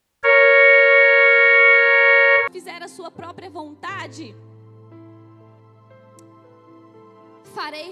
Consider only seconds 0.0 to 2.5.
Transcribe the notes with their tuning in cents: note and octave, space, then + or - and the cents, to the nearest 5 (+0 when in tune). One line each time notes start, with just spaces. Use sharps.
A#4 +0 C#5 +0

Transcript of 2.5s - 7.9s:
fizer a sua própria vontade, farei